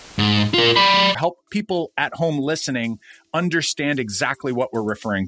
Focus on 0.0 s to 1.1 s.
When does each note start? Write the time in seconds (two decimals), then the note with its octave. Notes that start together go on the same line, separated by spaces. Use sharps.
0.19 G#2
0.54 F4 A#4
0.76 D5 B5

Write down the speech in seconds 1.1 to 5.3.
Help people at home listening understand exactly what we're referring